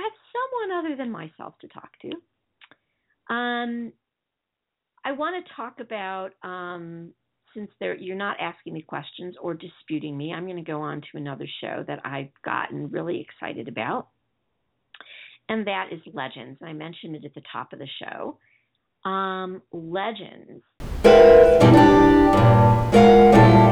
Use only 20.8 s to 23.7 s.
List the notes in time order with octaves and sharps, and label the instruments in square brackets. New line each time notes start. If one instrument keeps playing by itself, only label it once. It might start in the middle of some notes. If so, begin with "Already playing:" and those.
[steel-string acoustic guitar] F4 A#4 B4 E5 F#5 G5
G2 B2 E3 G3 D#4
D4 G4
G2 A#2
G#3 F4 A#4 C#5 F5 F#5
A#2 G3 E4 F4 A4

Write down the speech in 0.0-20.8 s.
have someone other than myself to talk to. Um, I want to talk about, um, since you're not asking me questions or disputing me, I'm going to go on to another show that I've gotten really excited about. And that is Legends. I mentioned it at the top of the show. Um, Legends